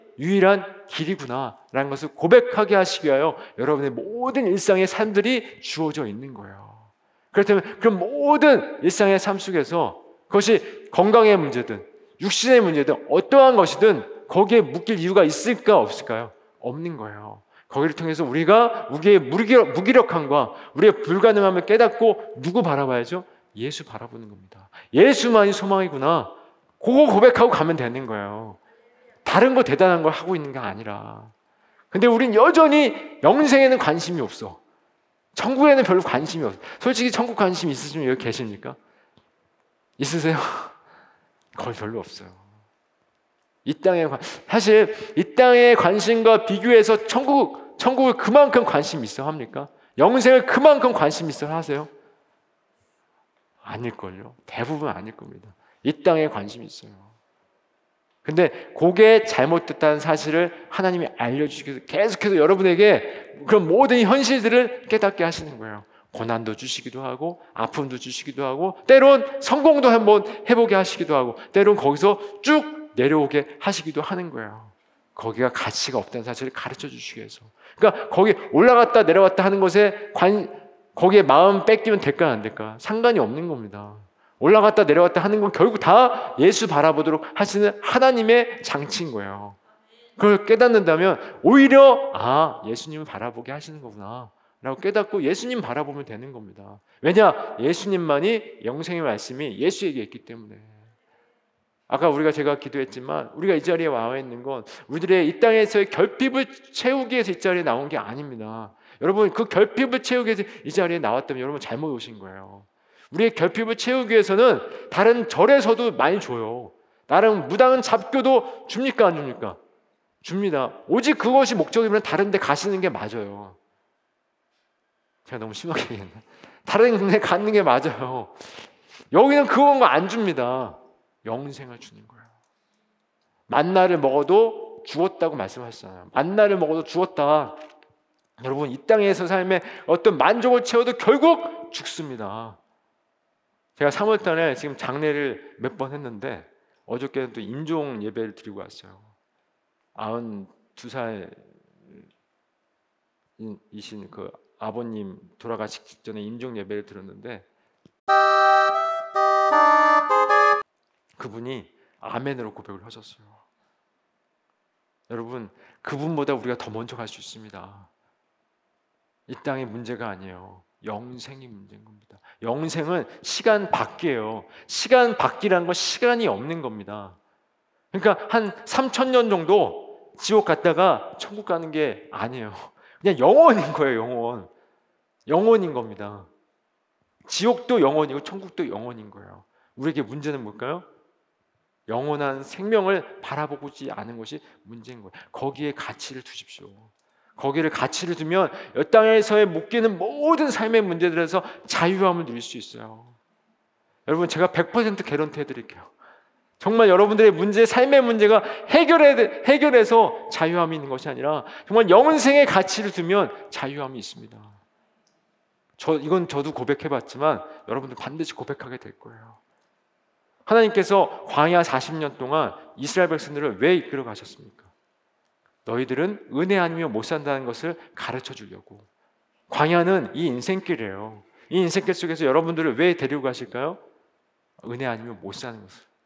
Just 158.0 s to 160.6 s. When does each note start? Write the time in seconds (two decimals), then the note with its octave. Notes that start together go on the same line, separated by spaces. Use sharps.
158.09 G4 D#5 G5 E6
158.74 E5
159.15 G4 D#5
159.52 D4 D#4 D5
160.10 G#4 C5
160.29 G#4 D5 G#5